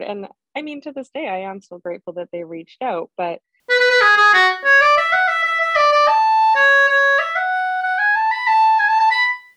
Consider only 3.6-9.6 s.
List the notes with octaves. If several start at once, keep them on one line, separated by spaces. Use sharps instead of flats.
B4
B4
B4
G#4
G#4
F#4
C#5
D5
E5
F#5
E5
E5
E5
D5
D5
A5
C#5
C#5
E5
F#5
F#5
G#5
A5
B5
A5
G#5
A5
A5
B5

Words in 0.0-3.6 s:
And i mean to this day i am so grateful that they reached out but